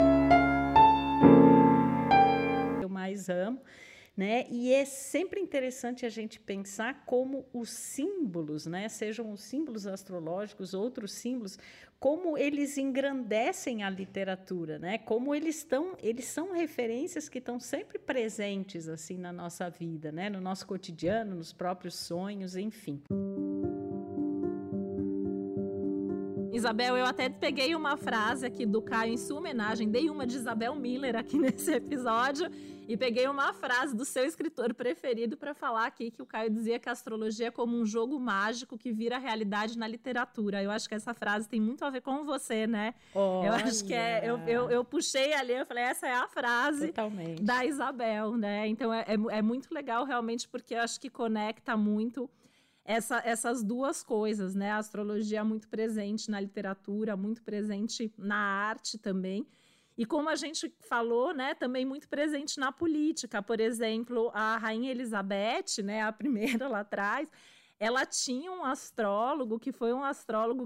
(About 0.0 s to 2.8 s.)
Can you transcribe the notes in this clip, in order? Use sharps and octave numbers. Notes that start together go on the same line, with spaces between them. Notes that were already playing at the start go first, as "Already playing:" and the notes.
Already playing: C#2 C#3 C#4 E5
F5
A5
F2 C#3 F3 A#3 C#4
G5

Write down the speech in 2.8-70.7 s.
eu mais amo. Né? E é sempre interessante a gente pensar como os símbolos, né, sejam os símbolos astrológicos, outros símbolos, como eles engrandecem a literatura, né? Como eles estão, eles são referências que estão sempre presentes assim na nossa vida, né? No nosso cotidiano, nos próprios sonhos, enfim. Isabel, eu até peguei uma frase aqui do Caio em sua homenagem, dei uma de Isabel Miller aqui nesse episódio e peguei uma frase do seu escritor preferido para falar aqui que o Caio dizia que a astrologia é como um jogo mágico que vira realidade na literatura. Eu acho que essa frase tem muito a ver com você, né? Olha. Eu acho que é. Eu, eu, eu, puxei ali, eu falei, essa é a frase Totalmente. da Isabel, né? Então é, é, é muito legal realmente porque eu acho que conecta muito essa, essas duas coisas, né? A astrologia muito presente na literatura, muito presente na arte também. E como a gente falou, né, também muito presente na política. Por exemplo, a Rainha Elizabeth, né, a primeira lá atrás, ela tinha um astrólogo que foi um astrólogo